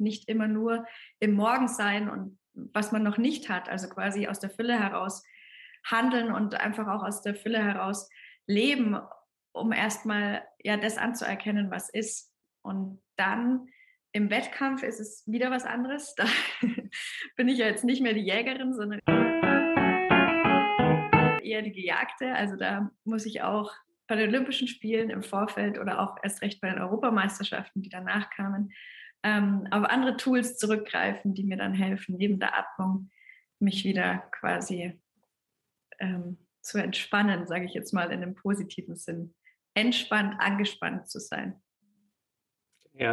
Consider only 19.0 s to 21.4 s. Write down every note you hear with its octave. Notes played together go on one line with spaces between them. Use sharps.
E3 G3 A#3 E4
F#3 A3 C#4 E4
F#3 A3 C#4 F#4
F#3 A3 C#4 F4
E4
F#3 A3 C#4 G#4
D#3 G#3 B3
D#3 G#3 B3 A4